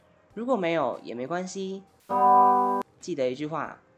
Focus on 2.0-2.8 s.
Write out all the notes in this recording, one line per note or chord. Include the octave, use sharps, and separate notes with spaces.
G3 B3 G4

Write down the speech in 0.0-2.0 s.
如果没有，也没关系。